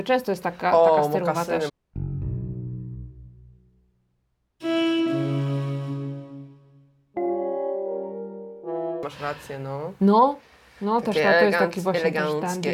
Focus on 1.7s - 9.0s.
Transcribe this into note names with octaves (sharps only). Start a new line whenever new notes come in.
F#1
B1
E4
C#3
G3 C#4 F4
A#4
E3 F4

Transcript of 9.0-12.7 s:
masz rację, no. No, no też tak, to jest taki właśnie eleganckie.